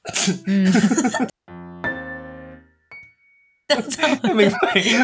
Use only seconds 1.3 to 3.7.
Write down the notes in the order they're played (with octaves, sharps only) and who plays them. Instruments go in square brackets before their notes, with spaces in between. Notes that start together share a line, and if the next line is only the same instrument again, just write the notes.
[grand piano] F2
[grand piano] D#2 C4 [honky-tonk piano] A6
[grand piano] C#7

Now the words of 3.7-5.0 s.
Mình phải